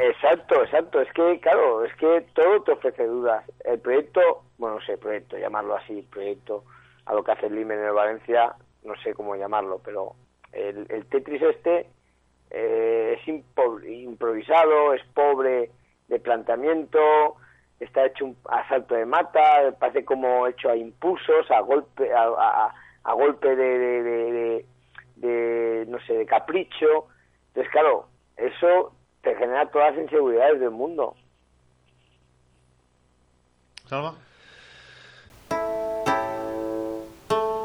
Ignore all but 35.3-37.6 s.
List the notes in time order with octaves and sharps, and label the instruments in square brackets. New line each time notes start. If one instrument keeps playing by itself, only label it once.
[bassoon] A3 [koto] E4
[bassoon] A2 [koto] E4 G4 A4
[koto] A3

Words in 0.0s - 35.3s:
Exacto, exacto. Es que, claro, es que todo te ofrece dudas. El proyecto, bueno, no sé, proyecto, llamarlo así, proyecto, a lo que hace el Limen en Valencia, no sé cómo llamarlo, pero el, el Tetris este eh, es impo- improvisado, es pobre de planteamiento, está hecho un asalto de mata, parece como hecho a impulsos, a golpe, a, a- a golpe de, de, de- de- de, no sé, de capricho. Entonces, claro, eso te genera todas las inseguridades del mundo. Salva?